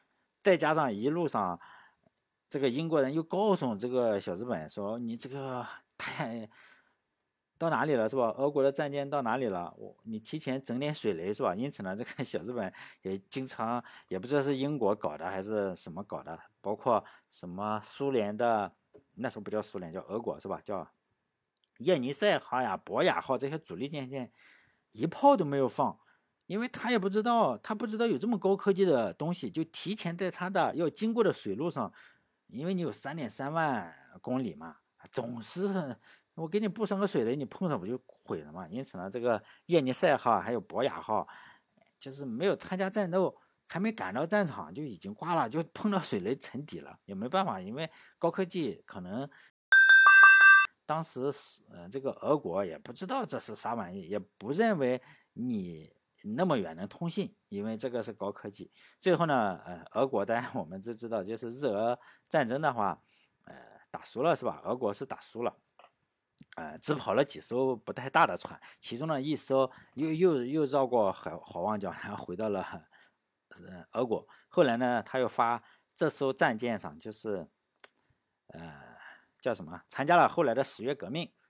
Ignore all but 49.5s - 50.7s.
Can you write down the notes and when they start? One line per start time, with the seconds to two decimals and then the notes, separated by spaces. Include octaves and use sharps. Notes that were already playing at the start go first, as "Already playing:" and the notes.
49.72 G6
49.89 G6
50.06 D6
50.23 D6
50.41 G6